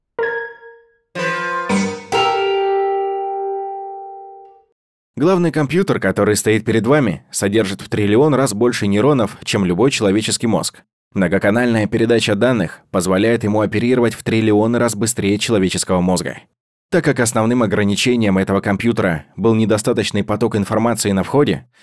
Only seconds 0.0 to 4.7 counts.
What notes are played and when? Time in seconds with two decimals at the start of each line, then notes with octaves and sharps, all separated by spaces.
0.19 A#4 G#6
1.15 F3 B4
1.69 G2 B3 A#4 C#7
2.12 G4 A4 A#4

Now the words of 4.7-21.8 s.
Главный компьютер, который стоит перед вами, содержит в триллион раз больше нейронов, чем любой человеческий мозг. Многоканальная передача данных позволяет ему оперировать в триллионы раз быстрее человеческого мозга. Так как основным ограничением этого компьютера был недостаточный поток информации на входе,